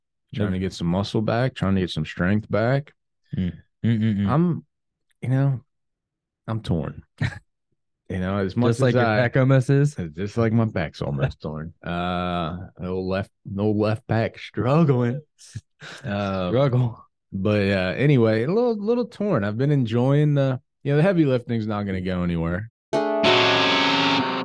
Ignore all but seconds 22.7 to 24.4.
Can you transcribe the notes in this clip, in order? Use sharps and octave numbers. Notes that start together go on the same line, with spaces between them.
A3 D4 G#4
C3 F#3 G#3 C#4 F#4 A4 D#5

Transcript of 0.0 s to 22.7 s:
trying to get some muscle back, trying to get some strength back. Mm-mm-mm. I'm, you know, I'm torn. you know, as much Just like as your I, Echo misses. just like my back's almost torn. Uh, no left, no left back struggling. Um, Struggle. but uh, anyway, a little, little torn. I've been enjoying the, you know, the heavy lifting's not going to go anywhere.